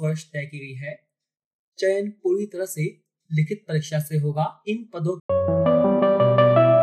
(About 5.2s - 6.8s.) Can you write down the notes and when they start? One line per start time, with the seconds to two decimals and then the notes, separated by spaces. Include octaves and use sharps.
5.29 F#2 C#5
5.48 E3
5.66 B3 D5
5.84 G3
6.02 G3 D5
6.20 B2 D5
6.38 B2 D5
6.56 E4 E5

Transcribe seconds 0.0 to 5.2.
वर्ष तय की गई है। चयन पूरी तरह से लिखित परीक्षा से होगा। इन पदों